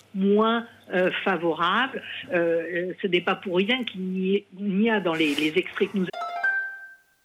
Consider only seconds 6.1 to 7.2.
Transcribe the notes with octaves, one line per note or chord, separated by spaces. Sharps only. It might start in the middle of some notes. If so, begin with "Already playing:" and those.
F5
E6
F5
G5
G6